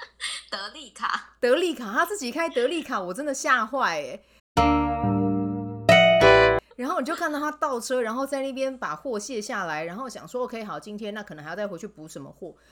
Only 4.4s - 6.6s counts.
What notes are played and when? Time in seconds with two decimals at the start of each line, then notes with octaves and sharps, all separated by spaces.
4.57 D2 A#3 D4 A#4 E6
5.03 A2 G3
5.89 F3 D#5 E5 F#5
6.21 A1 E4 G4 B4 D5 C6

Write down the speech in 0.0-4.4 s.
德利卡，德利卡，他自己开德利卡，我真的吓坏哎。